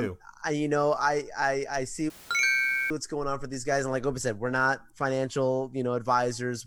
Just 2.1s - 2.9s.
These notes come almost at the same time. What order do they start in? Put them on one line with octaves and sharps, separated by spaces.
F6 C#7 D7 G6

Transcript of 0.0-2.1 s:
too. I, you know I, I i see